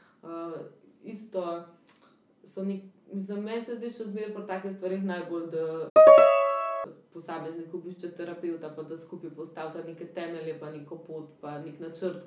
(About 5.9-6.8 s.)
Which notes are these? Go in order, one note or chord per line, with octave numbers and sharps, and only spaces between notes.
D#5
C#5
E5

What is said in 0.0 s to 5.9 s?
uh, isto so nek, Za me se zdi še zmeraj pri takih stvarih najbolj, da